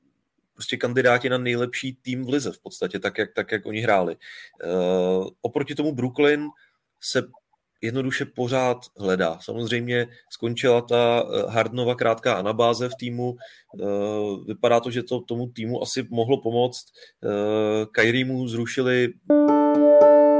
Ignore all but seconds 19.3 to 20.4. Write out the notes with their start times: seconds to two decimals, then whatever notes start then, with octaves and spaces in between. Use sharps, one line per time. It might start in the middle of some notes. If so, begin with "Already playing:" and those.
Already playing: D4
19.48 A4
19.75 D4
20.01 A4